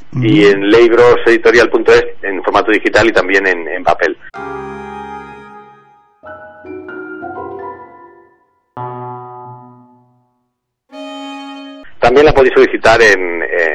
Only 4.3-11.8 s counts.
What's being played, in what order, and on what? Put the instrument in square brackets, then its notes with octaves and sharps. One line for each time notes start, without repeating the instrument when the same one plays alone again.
[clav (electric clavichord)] C#2 G4 F5 [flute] G#4 [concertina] A#4 G5 D#6
[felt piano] D#5 G#5 E6 F#6
D#4 F#4 D7
D#4 F#4 F6
F4 C5 F5 F#5
F4 G4 B4 B5 C6
B5 A6
[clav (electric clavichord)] B2
[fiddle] C#4 D#5